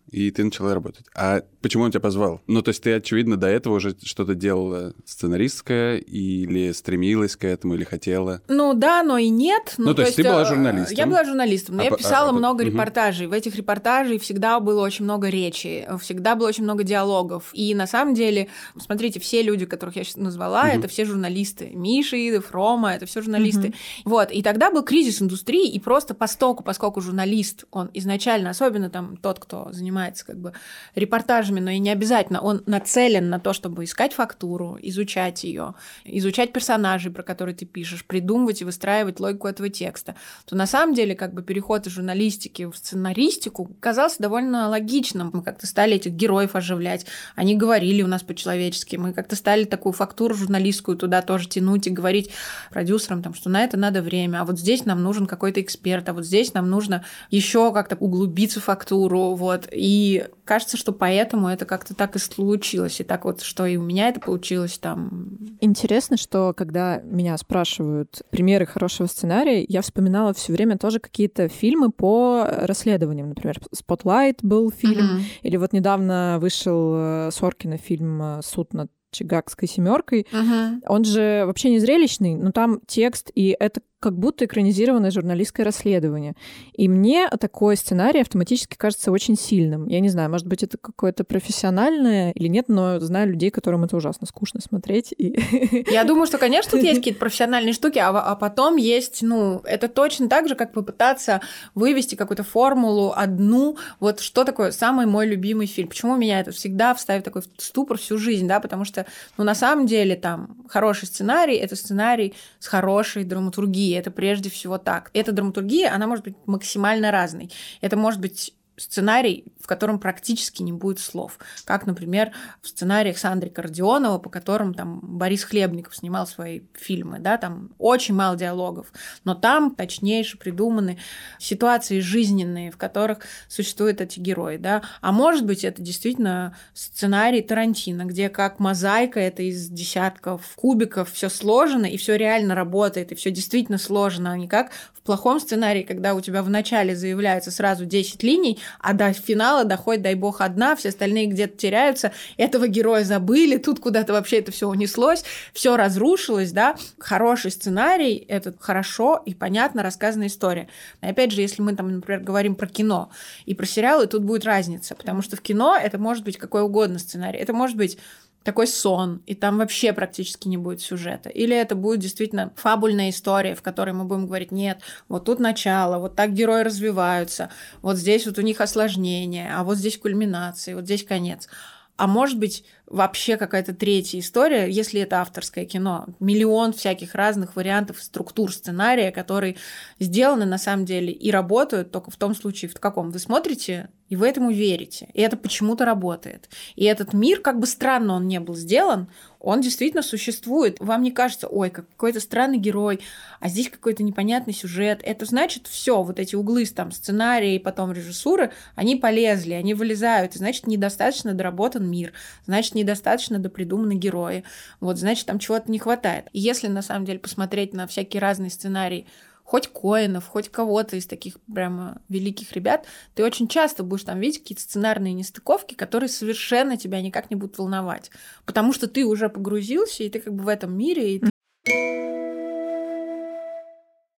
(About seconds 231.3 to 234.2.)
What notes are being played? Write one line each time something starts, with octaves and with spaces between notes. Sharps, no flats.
B3 E4 B4 E5 C#7 D7